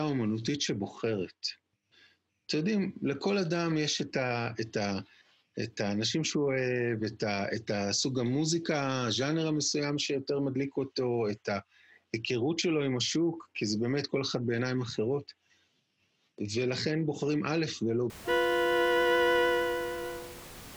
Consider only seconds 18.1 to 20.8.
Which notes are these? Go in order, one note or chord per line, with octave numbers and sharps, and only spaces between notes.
F4 B4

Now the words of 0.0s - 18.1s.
האומנותית שבוחרת. אתם יודעים, לכל אדם יש את, ה, את, ה, את האנשים שהוא אוהב, את, ה, את הסוג המוזיקה, הז'אנר המסוים שיותר מדליק אותו, את ההיכרות שלו עם השוק, כי זה באמת כל אחד בעיניים אחרות. ולכן בוחרים א' ולא